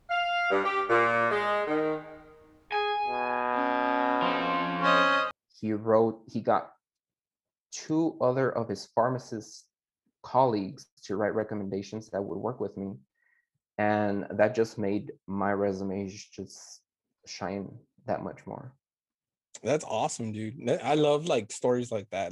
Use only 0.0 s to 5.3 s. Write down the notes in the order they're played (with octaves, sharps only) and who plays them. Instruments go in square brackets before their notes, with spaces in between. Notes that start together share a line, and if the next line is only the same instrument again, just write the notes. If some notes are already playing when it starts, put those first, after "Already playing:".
[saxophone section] F5
G2
G4
A#2
G#3
D#3
[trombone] G#4 [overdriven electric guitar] G#5
[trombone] B2
[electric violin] C#4
[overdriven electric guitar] F3 C4
[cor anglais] C#4 [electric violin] C5 D#5